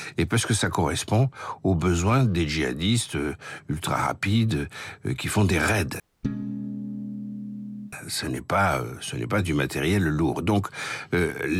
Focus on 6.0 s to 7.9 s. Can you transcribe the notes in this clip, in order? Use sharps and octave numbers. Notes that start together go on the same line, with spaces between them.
B2 G#3 C#4